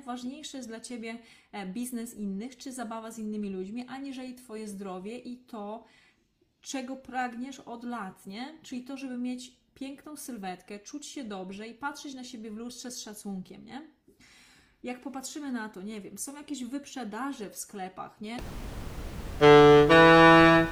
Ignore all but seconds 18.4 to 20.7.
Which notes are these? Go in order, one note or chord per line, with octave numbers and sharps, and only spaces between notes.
D3
E3